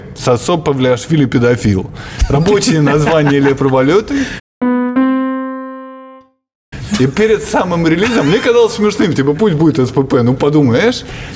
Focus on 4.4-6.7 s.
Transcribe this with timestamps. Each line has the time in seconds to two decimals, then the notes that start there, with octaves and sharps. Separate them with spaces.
4.62 B3
4.96 C4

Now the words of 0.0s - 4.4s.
Сосо Павлиашвили педофил. Рабочее название Лепра-валюты.